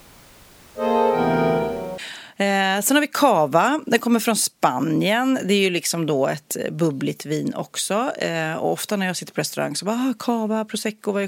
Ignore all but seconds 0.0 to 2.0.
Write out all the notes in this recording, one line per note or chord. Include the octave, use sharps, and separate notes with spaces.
A#3 G#4 A4 C5 D#5
D2 C3 E3 B3 A#4 G5
F#3